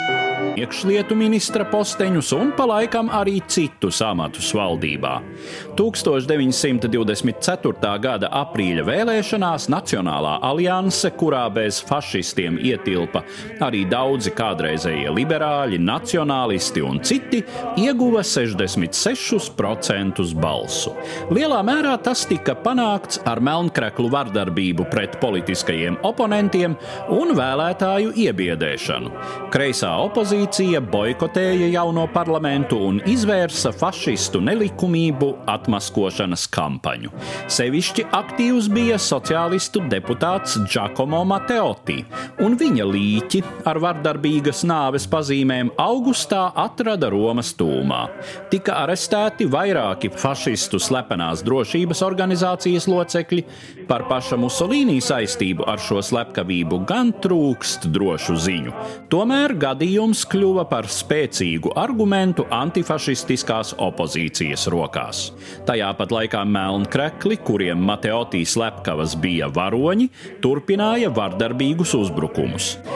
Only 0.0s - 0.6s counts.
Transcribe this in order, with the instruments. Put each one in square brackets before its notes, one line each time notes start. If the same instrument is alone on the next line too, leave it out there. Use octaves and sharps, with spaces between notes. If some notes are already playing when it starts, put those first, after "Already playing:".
Already playing: [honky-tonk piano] E3 [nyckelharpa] F#5
[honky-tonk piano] C3
D4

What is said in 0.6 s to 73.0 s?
iekšlietu ministra posteņus un pa laikam arī citus amatus valdībā. 1924. gada aprīļa vēlēšanās Nacionālā alianse, kurā bez fašistiem komunistiem ietilpa arī daudzi kādreizējie liberāļi, nacionālisti un citi, ieguva 66% balsu. Lielā mērā tas tika panākts ar melnkreklu vardarbību pret politiskajiem oponentiem un vēlētāju iebiedēšanu. Kreisā opozīcija boikotēja jauno parlamentu un izvērsa fašistu nelikumību atmaskošanas kampaņu. Sevišķi aktīvs bija sociālistu deputāts Giacomo Matteotti, un viņa līķi ar vardarbīgas nāves pazīmēm augustā atrada Romas tūmā. Tika arestēti vairāki fašistu slepenās drošības organizācijas locekļi. Par paša Musolīnī saistību ar šo slepkavību gan trūkst drošu ziņu. Tomēr gadījums kļuva par spēcīgu argumentu antifašistiskās opozīcijas rokās. Tajā pat laikā melnkrekli, kuriem Mateotī slepkavas bija varoņi, turpināja vardarbīgus uzbrukumus uzbrukumus.